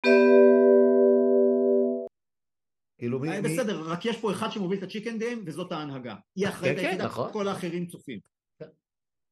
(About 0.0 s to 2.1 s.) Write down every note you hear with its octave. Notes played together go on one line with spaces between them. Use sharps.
B3 G4 B4 D5 E5